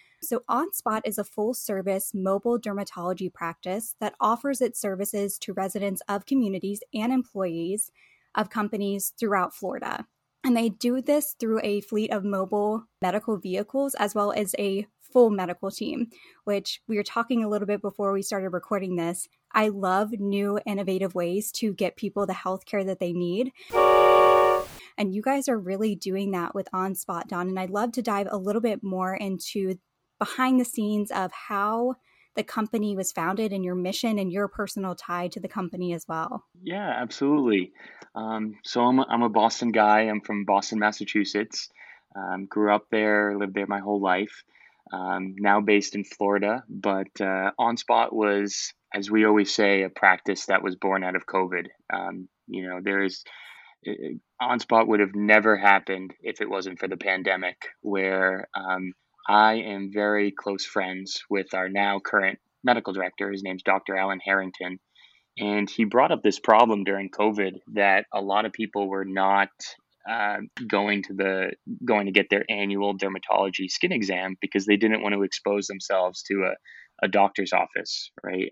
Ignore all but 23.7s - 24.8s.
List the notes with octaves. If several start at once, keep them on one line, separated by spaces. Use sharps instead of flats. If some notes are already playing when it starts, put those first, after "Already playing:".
F#4 G#4 A#4 C#5 D5